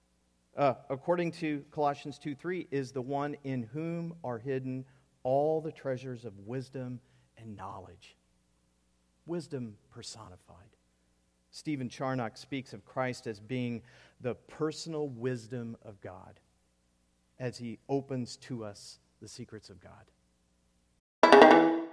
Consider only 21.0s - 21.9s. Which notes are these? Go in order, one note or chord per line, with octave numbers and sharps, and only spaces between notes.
E4
C#3
D#3
E3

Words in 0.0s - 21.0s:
uh, according to Colossians 2 3, is the one in whom are hidden all the treasures of wisdom and knowledge. Wisdom personified. Stephen Charnock speaks of Christ as being the personal wisdom of God as he opens to us the secrets of God.